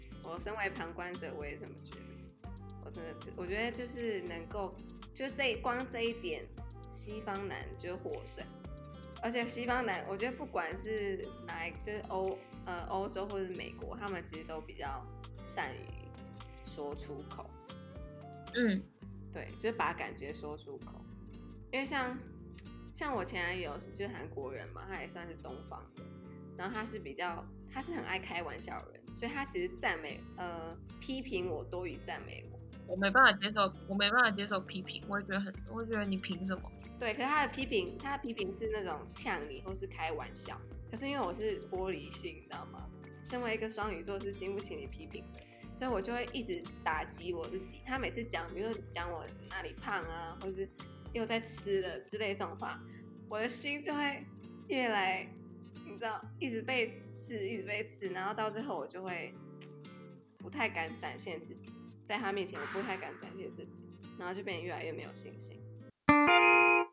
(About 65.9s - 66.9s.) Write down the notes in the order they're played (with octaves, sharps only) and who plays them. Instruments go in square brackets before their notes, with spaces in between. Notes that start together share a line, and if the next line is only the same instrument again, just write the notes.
[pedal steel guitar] D4
[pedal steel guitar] F4 G#4 A#4 [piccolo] F5
[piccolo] D#7